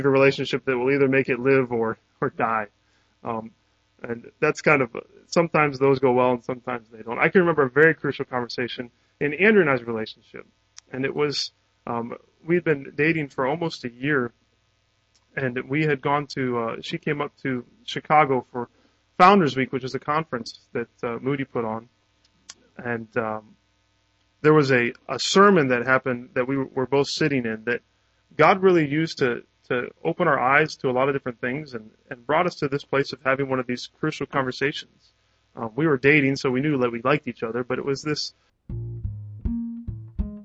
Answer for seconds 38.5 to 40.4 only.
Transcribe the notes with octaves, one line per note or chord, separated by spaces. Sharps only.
A#1
G#2
A#3
A2
G#3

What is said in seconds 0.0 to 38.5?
your relationship that will either make it live or, or die. Um, and that's kind of, sometimes those go well and sometimes they don't. I can remember a very crucial conversation in Andrea and I's relationship. And it was, um, we'd been dating for almost a year and we had gone to, uh, she came up to Chicago for Founders Week, which is a conference that uh, Moody put on. And, um, there was a, a sermon that happened that we were both sitting in that God really used to to open our eyes to a lot of different things and, and brought us to this place of having one of these crucial conversations. Um, we were dating, so we knew that we liked each other, but it was this